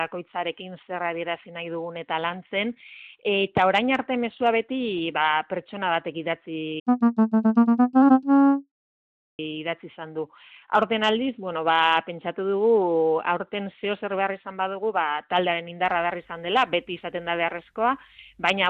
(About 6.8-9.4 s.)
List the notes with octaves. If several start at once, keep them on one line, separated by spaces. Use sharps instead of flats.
B3
A#3
A3
A3
A3
A#3
A#3
B3
C4
C#4
C4
C#4